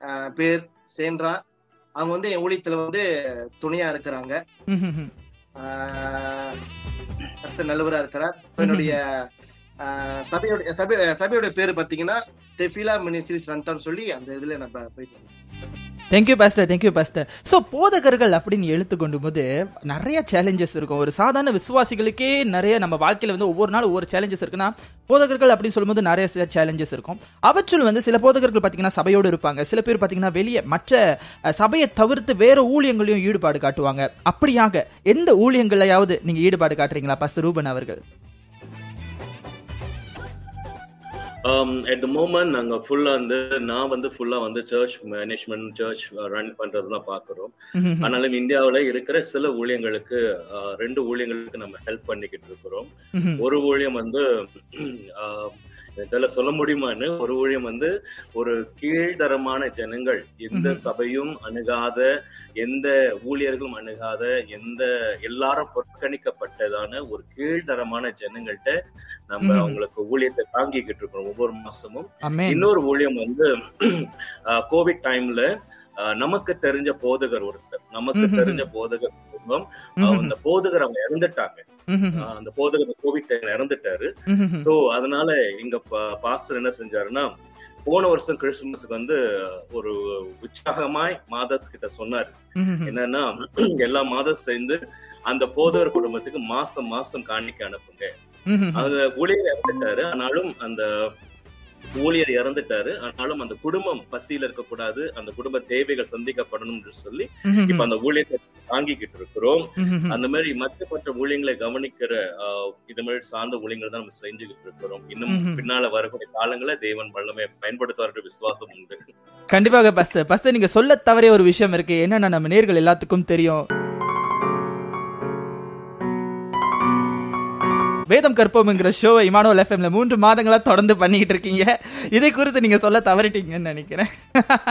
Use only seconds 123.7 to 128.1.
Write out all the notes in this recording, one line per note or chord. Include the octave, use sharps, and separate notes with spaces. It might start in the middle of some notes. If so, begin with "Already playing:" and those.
Already playing: C#3 F#3 A3 F#6
C6
C#6
C6
C#6
C6
C#3 F#3 A3 D6
C#6
C#3 F#3 A3
B2 F#3 B3
B5
C6
C#6
B2 F#3 B3 D6
C#6
B2 F#3 B3 C#6
D6
C#6